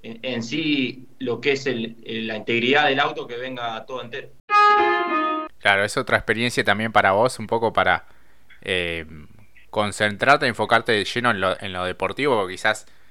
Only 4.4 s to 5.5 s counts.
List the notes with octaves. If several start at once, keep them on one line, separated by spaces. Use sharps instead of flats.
G#4
F4
D#4